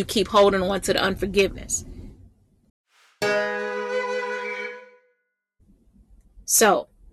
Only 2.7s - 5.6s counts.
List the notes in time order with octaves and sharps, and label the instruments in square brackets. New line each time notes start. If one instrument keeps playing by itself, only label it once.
[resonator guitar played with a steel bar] G#3 [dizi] B4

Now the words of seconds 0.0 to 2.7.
you keep holding on to the unforgiveness.